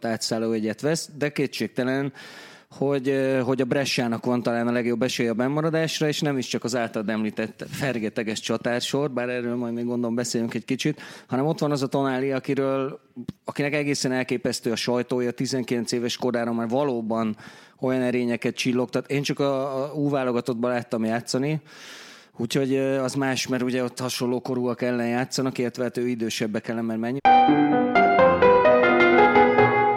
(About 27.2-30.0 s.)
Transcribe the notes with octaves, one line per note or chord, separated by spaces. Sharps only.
B3 G5
D3
B3
G3 F5
F2 C5
G3 B4
B3 D#5
F4
B3
F4
B3
G#4
B3 G#4
B2 G#4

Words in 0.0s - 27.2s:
átszálló egyet vesz, de kétségtelen, hogy, hogy a Bressának van talán a legjobb esély a bennmaradásra, és nem is csak az általad említett fergeteges csatársor, bár erről majd még gondolom beszéljünk egy kicsit, hanem ott van az a Tonáli, akiről, akinek egészen elképesztő a sajtója, 19 éves korára már valóban olyan erényeket csillogtat. Én csak a, a U válogatottban láttam játszani, Úgyhogy az más, mert ugye ott hasonló korúak ellen játszanak, illetve hát ő idősebbek ellen, mert mennyi?